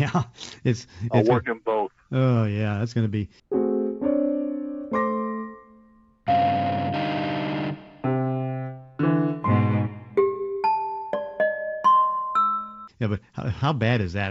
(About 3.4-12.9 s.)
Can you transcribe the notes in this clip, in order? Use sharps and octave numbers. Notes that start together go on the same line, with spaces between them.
A3 C4 F#4 G#4
C4 D4 C#5 D5
A3 C5 C6 D6 A#6
G2 C#3 C4 F5
D3 G3 D#4
C3
D3 E3
G#2 B2 C6
G4
A5
D5
D#5
C6
E6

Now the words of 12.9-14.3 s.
Yeah, but how, how, bad is that?